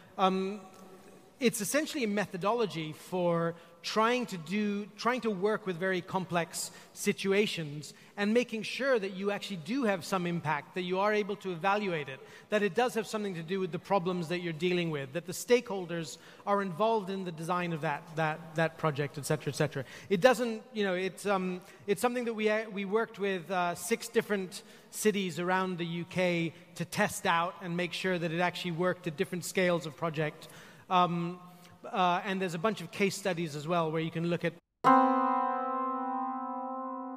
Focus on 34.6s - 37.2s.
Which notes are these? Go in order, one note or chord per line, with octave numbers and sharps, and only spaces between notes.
B3 C4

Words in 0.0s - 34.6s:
um, it's essentially a methodology for trying to do trying to work with very complex situations and making sure that you actually do have some impact that you are able to evaluate it that it does have something to do with the problems that you're dealing with that the stakeholders are involved in the design of that that that project etc etc it doesn't you know it's um, it's something that we uh, we worked with uh, six different cities around the UK to test out and make sure that it actually worked at different scales of project. Um, uh, and there's a bunch of case studies as well where you can look at